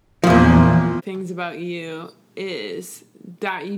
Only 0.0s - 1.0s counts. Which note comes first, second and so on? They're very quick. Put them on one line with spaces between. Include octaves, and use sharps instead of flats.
F3 E2 A#2